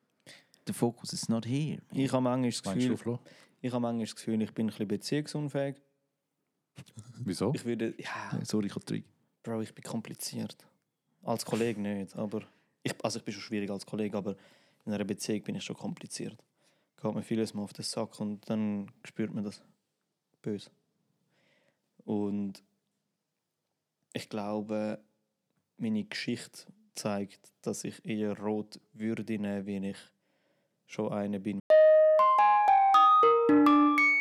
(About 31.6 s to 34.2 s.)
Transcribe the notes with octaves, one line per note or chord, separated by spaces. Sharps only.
D#5
C6
G#5
G5
D#6
A#4
D4
D6
C#7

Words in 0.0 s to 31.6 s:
Der Fokus ist not here. Ich habe manchmal das du, Gefühl, Flo? ich, habe manchmal das Gefühl, ich bin ein bisschen beziehungsunfähig. Wieso? Ich würde, ja, Sorry, ich habe drei. Bro, ich bin kompliziert. Als Kollege nicht, aber Ich, also ich bin schon schwierig als Kollege, aber in einer Beziehung bin ich schon kompliziert. Geht mir vieles mal auf den Sack und dann spürt man das böse. Und ich glaube, meine Geschichte zeigt, dass ich eher rot würde nehmen, wenn ich schon einer bin.